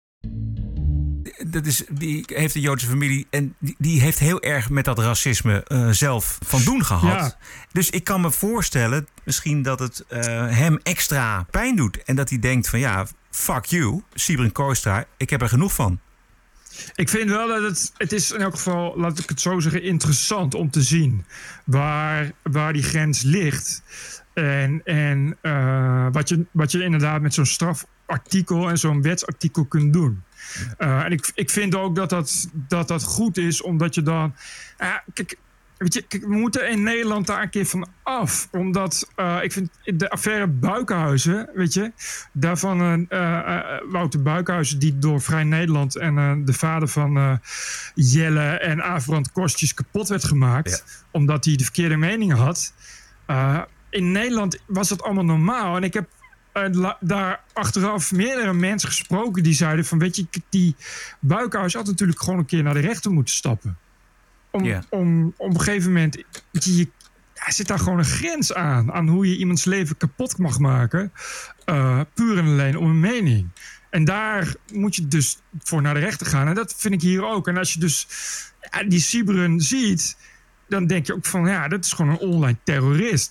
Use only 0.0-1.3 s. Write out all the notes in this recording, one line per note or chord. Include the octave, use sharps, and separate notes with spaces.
A1
E1
D2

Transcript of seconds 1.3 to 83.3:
dat is, die heeft een Joodse familie. En die, die heeft heel erg met dat racisme uh, zelf van doen gehad. Dus ik kan me voorstellen, misschien dat het uh, hem extra pijn doet. En dat hij denkt van ja, fuck you, Sibrin Koostra, ik heb er genoeg van. Ik vind wel dat het, het is in elk geval, laat ik het zo zeggen, interessant om te zien waar, waar die grens ligt. En, en uh, wat, je, wat je inderdaad met zo'n strafartikel en zo'n wetsartikel kunt doen. Uh, en ik, ik vind ook dat dat, dat dat goed is, omdat je dan. Uh, kijk, Weet je, we moeten in Nederland daar een keer van af. Omdat uh, ik vind de affaire Buikenhuizen, weet je, daarvan uh, uh, Wouter Buikenhuizen, die door Vrij Nederland en de vader van Jelle en Averand Kostjes kapot werd gemaakt. Omdat hij de verkeerde meningen had. in Nederland was dat allemaal normaal. En ik heb daar achteraf meerdere mensen gesproken die zeiden van, weet je, die Buikenhuis had natuurlijk gewoon een keer naar de rechter moeten stappen om, om, op een gegeven moment. Je, zit daar gewoon een grens aan. Aan hoe je iemands leven kapot mag maken. Uh, puur en alleen om een mening. En daar moet je dus voor naar de rechter gaan. En dat vind ik hier ook. En als je dus ja, die Sibren ziet. Dan denk je ook van ja, dat is gewoon een online terrorist.